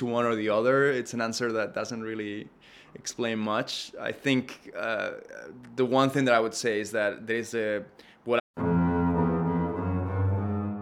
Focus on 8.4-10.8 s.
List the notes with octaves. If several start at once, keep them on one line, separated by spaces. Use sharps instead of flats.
F2
E2
F2
F#2
G2
G#2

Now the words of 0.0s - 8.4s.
to one or the other. It's an answer that doesn't really explain much. I think uh, the one thing that I would say is that there is a what